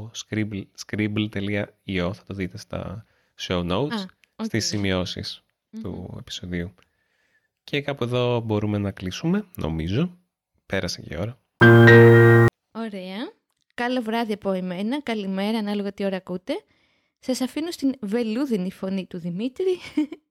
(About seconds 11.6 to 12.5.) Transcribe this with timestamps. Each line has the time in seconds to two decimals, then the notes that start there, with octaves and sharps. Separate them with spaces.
11.61 A#2 G6
11.87 A#3 A#6